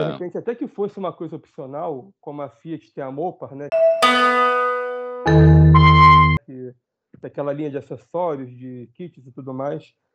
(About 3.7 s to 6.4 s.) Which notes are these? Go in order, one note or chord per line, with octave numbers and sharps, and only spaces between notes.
E5
B3
E2 D#3 A4
C6